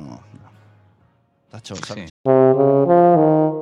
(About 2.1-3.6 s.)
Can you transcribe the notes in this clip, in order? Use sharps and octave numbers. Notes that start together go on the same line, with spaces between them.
C3
C#3
F3
D#3